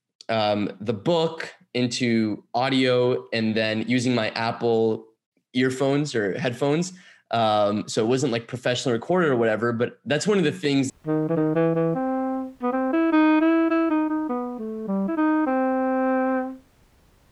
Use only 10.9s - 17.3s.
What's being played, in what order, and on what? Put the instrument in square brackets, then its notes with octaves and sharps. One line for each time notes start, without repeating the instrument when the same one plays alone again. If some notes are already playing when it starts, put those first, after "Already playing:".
[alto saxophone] D#3
E3
D#3
E3
E3
C4
B3
C4
E4
D#4
E4
E4
D#4
D#4
B3
A3
G3
E4
D#4
C4